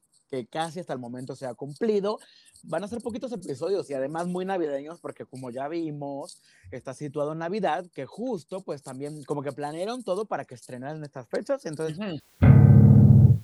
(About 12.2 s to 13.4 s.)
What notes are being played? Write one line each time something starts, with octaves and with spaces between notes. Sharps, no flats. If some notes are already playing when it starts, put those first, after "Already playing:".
E1 G#2 C#3 B3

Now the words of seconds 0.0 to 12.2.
que casi hasta el momento se ha cumplido. Van a ser poquitos episodios y además muy navideños porque como ya vimos, está situado en Navidad, que justo pues también como que planearon todo para que estrenaran estas fechas. Entonces,